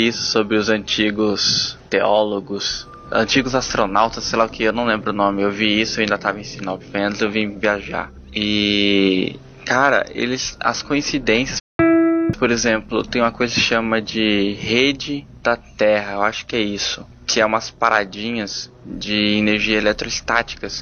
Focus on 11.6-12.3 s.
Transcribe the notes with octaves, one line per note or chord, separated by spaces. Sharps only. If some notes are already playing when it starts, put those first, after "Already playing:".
E4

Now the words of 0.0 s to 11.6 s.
isso, sobre os antigos teólogos antigos astronautas, sei lá o que, eu não lembro o nome. Eu vi isso, eu ainda tava em Sinop antes, eu vim viajar. E cara, eles as coincidências,